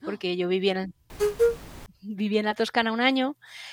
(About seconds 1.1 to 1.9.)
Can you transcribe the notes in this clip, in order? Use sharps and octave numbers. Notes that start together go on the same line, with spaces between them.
G#4
A#4